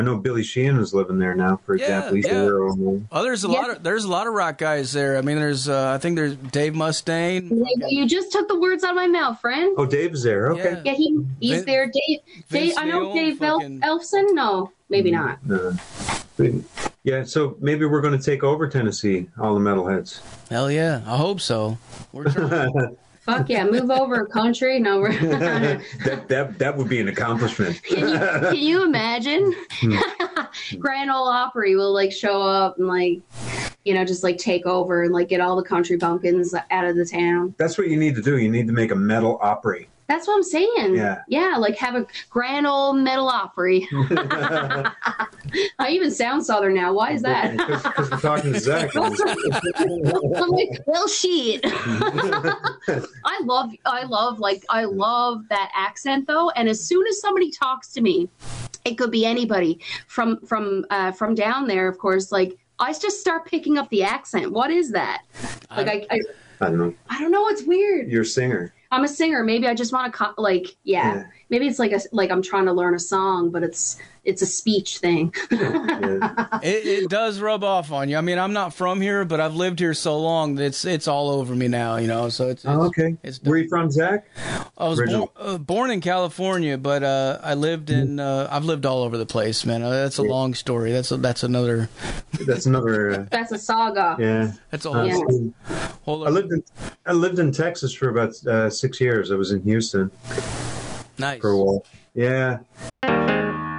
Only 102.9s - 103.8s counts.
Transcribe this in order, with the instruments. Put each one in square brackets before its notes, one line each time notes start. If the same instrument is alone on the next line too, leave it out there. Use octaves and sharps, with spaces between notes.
[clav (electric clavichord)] C4
[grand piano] D#2 [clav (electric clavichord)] G3 A#3
[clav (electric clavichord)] G#3 C4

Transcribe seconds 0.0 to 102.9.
I know Billy Sheehan is living there now, for Yeah, example. He's yeah. there Oh, there's a Yeah. lot of there's a lot of rock guys there. I mean, there's uh, I think there's Dave Mustaine. You just took the words out of my mouth, friend. Oh, Dave's there. Okay. Yeah, he he's Vin- there. Dave, Dave Vince I know Dave El- fucking- Ellefson. No, maybe not. Uh, but- yeah, so maybe we're going to take over Tennessee, all the metalheads. Hell yeah, I hope so. We're trying. Fuck yeah, move over, country. No, we're. that that that would be an accomplishment. you, can you imagine? Hmm. Grand Ole Opry will like show up and like, you know, just like take over and like get all the country bumpkins out of the town. That's what you need to do. You need to make a metal opry. That's what I'm saying. Yeah. Yeah, like have a grand old metal Opry. I even sound southern now. Why is that? Because we're talking to Zach. I'm like, well, shit. I love, I love, like, I love that accent though. And as soon as somebody talks to me, it could be anybody from from uh, from down there, of course. Like, I just start picking up the accent. What is that? Like, I, I, I don't know. I don't know. It's weird. You're a singer. I'm a singer. Maybe I just want to, co- like, yeah. Yeah. Maybe it's like a like I'm trying to learn a song, but it's it's a speech thing. It, it does rub off on you. I mean, I'm not from here, but I've lived here so long that it's it's all over me now. You know, so it's, it's Oh, okay. It's Where are you from, Zach? I was Original. born, uh, born in California, but uh, I lived in uh, I've lived all over the place, man. Uh, that's a long story. That's a, that's another That's another. Uh, That's a saga. yeah. that's a Uh, whole, Yeah. whole I lived in I lived in Texas for about uh, six years. I was in Houston nice. for a while. Yeah,